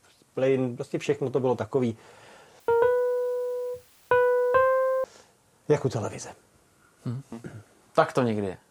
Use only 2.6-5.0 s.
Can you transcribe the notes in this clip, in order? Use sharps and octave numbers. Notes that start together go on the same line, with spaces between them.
A#4
B4
B4
C5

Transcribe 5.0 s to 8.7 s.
jako televize. Tak to někdy je.